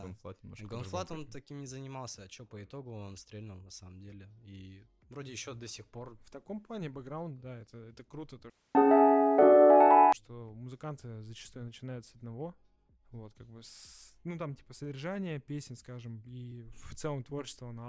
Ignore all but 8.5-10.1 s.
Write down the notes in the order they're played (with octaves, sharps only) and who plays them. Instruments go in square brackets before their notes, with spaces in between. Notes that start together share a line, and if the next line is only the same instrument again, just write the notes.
[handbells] C#4 G#4 F#5 A5
E5 G#5
D4 F#4 A4 D5 F#5
E5 G#5
F#5 A5
G#5 B5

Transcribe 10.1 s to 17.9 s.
что музыканты зачастую начинают с одного, вот, как бы, с- ну, там, типа, содержание песен, скажем, и в целом творчество на